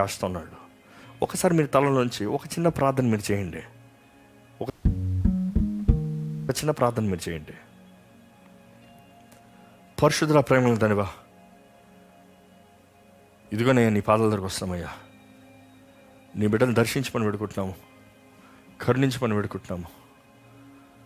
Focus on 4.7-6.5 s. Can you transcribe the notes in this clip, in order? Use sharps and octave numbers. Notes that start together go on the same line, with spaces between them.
F#2
F#3
G#3 D#4
D#3 A3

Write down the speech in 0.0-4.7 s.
ఆస్తున్నాడు ఒకసారి మీరు తలలోంచి ఒక చిన్న ప్రార్థన మీరు చేయండి. ఒక